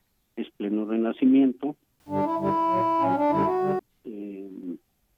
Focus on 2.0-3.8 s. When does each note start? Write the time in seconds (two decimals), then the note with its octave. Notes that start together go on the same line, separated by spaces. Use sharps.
2.08 G2 D3 G3 D4
2.24 E4
2.39 G2 D3 G3 E4
2.69 A#2 F#3
2.99 A#2 F#3 C#4
3.15 D4
3.29 F#2 D3 G3 E4
3.44 F#4
3.61 D3 G3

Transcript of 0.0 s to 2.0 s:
es pleno renacimiento,